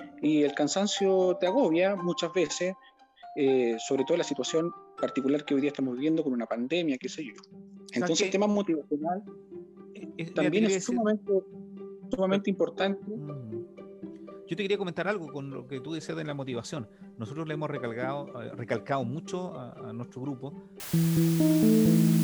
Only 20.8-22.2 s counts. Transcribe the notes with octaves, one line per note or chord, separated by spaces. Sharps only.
E3
E3
D#4
A3
E3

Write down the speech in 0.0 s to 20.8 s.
y el cansancio te agobia muchas veces, eh, sobre todo la situación particular que hoy día estamos viviendo con una pandemia, qué sé yo. Entonces el tema motivacional también es sumamente, sumamente importante. Mm. Yo te quería comentar algo con lo que tú decías de la motivación. Nosotros le hemos recalcado, eh, recalcado mucho a, nuestro grupo